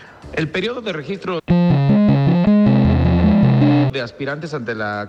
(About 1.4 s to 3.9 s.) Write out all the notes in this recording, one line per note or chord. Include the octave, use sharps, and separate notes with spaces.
F3
C#3
G#3
C#3
F3
G#3
C3
E2
F3
G#3
C3
D4